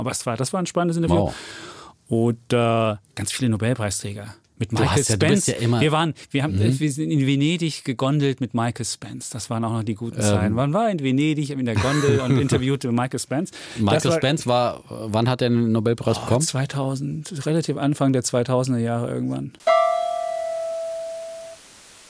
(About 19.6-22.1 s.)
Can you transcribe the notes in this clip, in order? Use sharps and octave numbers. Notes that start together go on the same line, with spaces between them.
E5 F5 D6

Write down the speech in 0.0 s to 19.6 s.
Aber es war, das war ein spannendes Interview. Wow. Äh, ganz viele Nobelpreisträger mit Michael Spence. Ja wir waren, wir haben, mhm. wir sind in Venedig gegondelt mit Michael Spence. Das waren auch noch die guten ähm. Zeiten. Man war in Venedig in der Gondel und interviewte Michael Spence. Michael war, Spence war, wann hat er den Nobelpreis oh, bekommen? 2000, relativ Anfang der 2000er Jahre irgendwann.